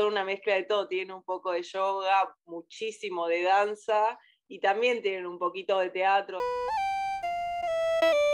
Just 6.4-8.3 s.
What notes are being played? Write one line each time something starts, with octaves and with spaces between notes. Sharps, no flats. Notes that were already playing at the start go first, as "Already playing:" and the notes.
Already playing: B4
A5
G5
F5
F5
E5
E5
D5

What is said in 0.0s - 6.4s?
son una mezcla de todo, tienen un poco de yoga, muchísimo de danza y también tienen un poquito de teatro,